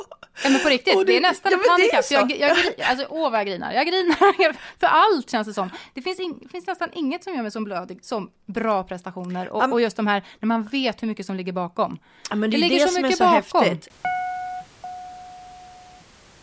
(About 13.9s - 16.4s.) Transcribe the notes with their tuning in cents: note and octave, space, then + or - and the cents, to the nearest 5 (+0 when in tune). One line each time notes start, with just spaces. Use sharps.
F#5 -20
F#5 -25